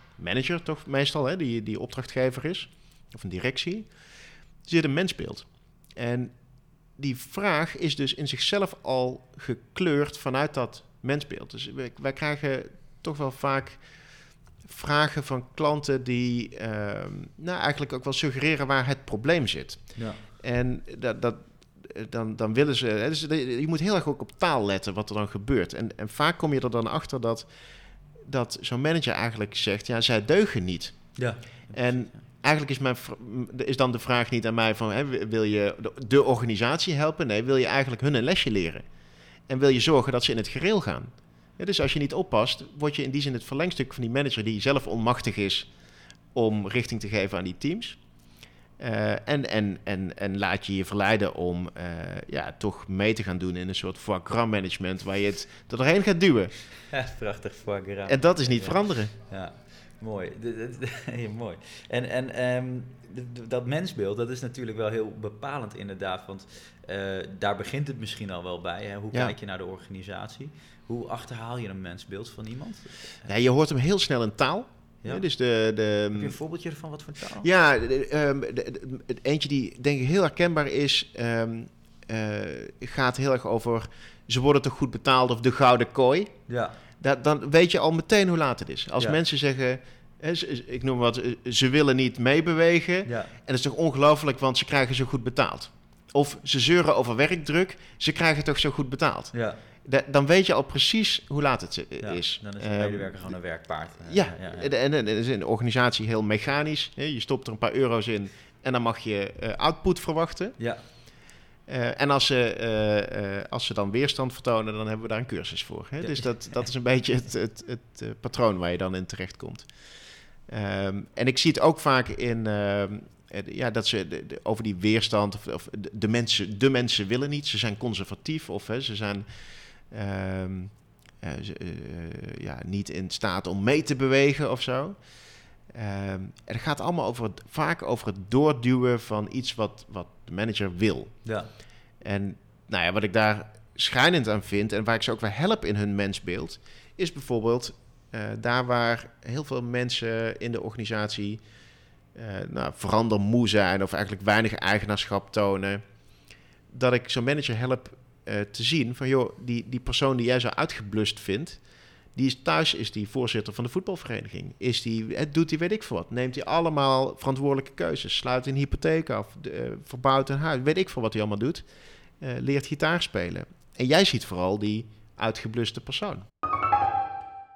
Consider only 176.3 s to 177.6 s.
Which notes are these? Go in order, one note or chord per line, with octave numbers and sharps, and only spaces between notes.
D#6
C#6
E6
G#5
G5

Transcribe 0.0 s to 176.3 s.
manager toch meestal, hè, die, die opdrachtgever is, of een directie, zit een mensbeeld. En die vraag is dus in zichzelf al gekleurd vanuit dat mensbeeld. Dus wij, wij krijgen toch wel vaak vragen van klanten die uh, nou, eigenlijk ook wel suggereren waar het probleem zit. Ja. En dat, dat, dan, dan willen ze. Dus je moet heel erg ook op taal letten wat er dan gebeurt. En, en vaak kom je er dan achter dat dat zo'n manager eigenlijk zegt, ja, zij deugen niet. Ja. En eigenlijk is, mijn, is dan de vraag niet aan mij van, hè, wil je de organisatie helpen? Nee, wil je eigenlijk hun een lesje leren? En wil je zorgen dat ze in het gereel gaan? Ja, dus als je niet oppast, word je in die zin het verlengstuk van die manager die zelf onmachtig is om richting te geven aan die teams. Uh, en, en, en, en laat je je verleiden om uh, ja, toch mee te gaan doen in een soort foie gras management waar je het er doorheen gaat duwen. Ja, prachtig foie gras. En dat is niet ja. veranderen. Ja, mooi. ja, mooi. En, en um, dat mensbeeld, dat is natuurlijk wel heel bepalend inderdaad, want uh, daar begint het misschien al wel bij. Hè? Hoe Ja. kijk je naar de organisatie? Hoe achterhaal je een mensbeeld van iemand? Ja, je hoort hem heel snel in taal. Ja. Dus de, de, Heb je een voorbeeldje ervan? Wat voor taal? Ja, de, het eentje die denk ik heel herkenbaar is, um, uh, gaat heel erg over ze worden toch goed betaald of de gouden kooi. Ja. Da dan weet je al meteen hoe laat het is. Als Ja. mensen zeggen, ik noem wat, eh, ze willen niet meebewegen. Ja. En dat is toch ongelooflijk, want ze krijgen zo goed betaald. Of ze zeuren over werkdruk, ze krijgen toch zo goed betaald. Ja. Da- dan weet je al precies hoe laat het eh, ja. is. Dan is de Ehm, medewerker gewoon een werkpaard. Eh, ja, ja, ja. En, is in de organisatie heel mechanisch. Je stopt er een paar euro's in en dan mag je eh, output verwachten. Ja. En als ze, als ze dan weerstand vertonen, dan hebben we daar een cursus voor. Hè? Dus dat, dat is een beetje het, het, het patroon waar je dan in terechtkomt. Ehm en ik zie het ook vaak in ehm, eh, ja, dat ze de- de- over die weerstand of, of de, de mensen, de mensen willen niet, ze zijn conservatief of hè, ze zijn ehm, eh, eh, ja, niet in staat om mee te bewegen of zo. Ehm, en het gaat allemaal over het, vaak over het doorduwen van iets wat, wat de manager wil. Ja. En nou ja, wat ik daar schijnend aan vind en waar ik ze ook wel help in hun mensbeeld, is bijvoorbeeld eh, daar waar heel veel mensen in de organisatie uh, nou, verandermoe zijn of eigenlijk weinig eigenaarschap tonen. Dat ik zo'n manager help uh, te zien van joh, die, die persoon die jij zo uitgeblust vindt, die is thuis is die voorzitter van de voetbalvereniging. Is die, het doet hij weet ik veel wat. Neemt hij allemaal verantwoordelijke keuzes. Sluit een hypotheek af. De, verbouwt een huis. Weet ik veel wat hij allemaal doet. Uh, leert gitaar spelen. En jij ziet vooral die uitgebluste persoon.